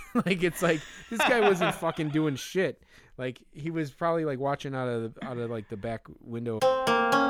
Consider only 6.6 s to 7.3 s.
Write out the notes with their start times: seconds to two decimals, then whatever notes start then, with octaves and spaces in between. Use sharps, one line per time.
6.61 C4
6.87 A#3
7.12 C#4